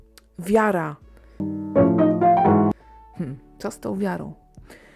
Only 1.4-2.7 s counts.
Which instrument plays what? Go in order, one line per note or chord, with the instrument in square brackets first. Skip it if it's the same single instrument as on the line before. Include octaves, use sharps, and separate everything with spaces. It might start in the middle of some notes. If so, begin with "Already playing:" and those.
Already playing: [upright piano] G2 D#3
A2 F3 C#4 C#5
D#4 D#5
F4 F5
G5
G#2 E3 F#4 F#5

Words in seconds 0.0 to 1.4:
wiara.